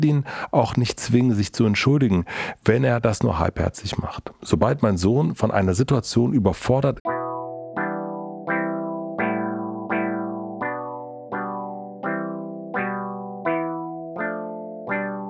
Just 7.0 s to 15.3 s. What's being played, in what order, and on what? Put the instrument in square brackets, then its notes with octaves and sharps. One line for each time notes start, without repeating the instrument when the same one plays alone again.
[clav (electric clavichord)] B2 B3 E4
E3 G3 B3 D4
E3 G3 C4 E4
A2 G3 B3 E4
A2 G3 B3 E4
B2 B3 D4
B2 G3 B3 D4
E3 G3 C4
B2 G3 B3
E3 B3 E4
F3 A3 D4
B2 G3 D4